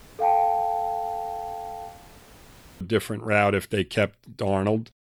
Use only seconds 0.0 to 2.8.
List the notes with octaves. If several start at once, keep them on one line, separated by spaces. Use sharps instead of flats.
A4 F5 G5 A5